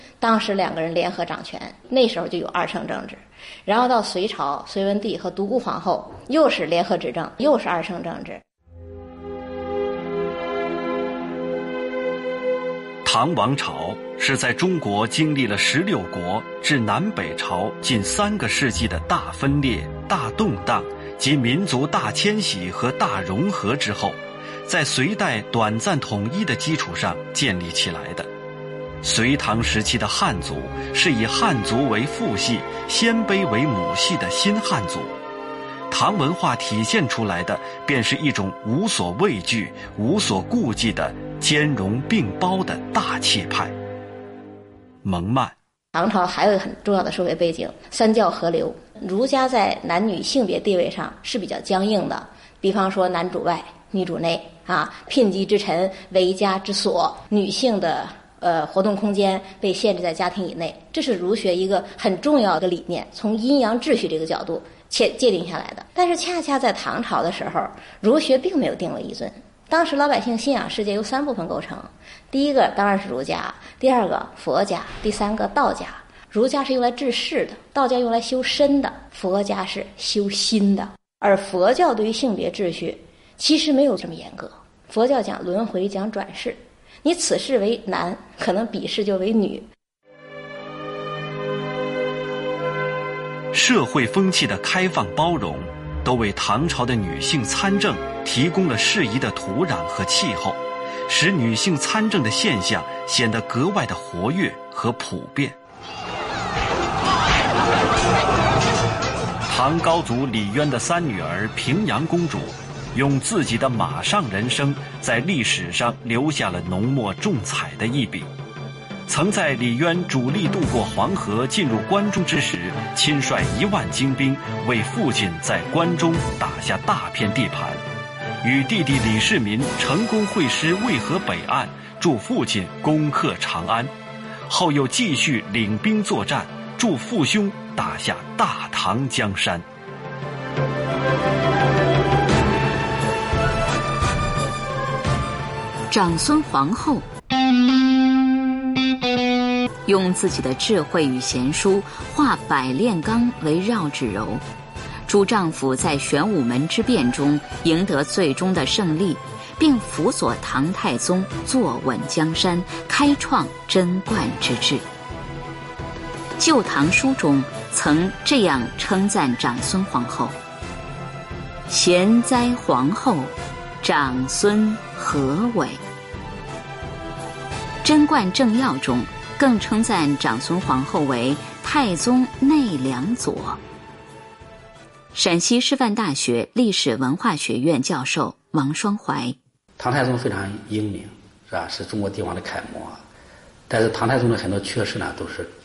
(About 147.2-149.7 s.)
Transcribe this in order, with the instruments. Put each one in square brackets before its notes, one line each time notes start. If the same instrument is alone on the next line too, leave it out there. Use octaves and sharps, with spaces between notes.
[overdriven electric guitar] C4
B3
C4
C4
B3
B3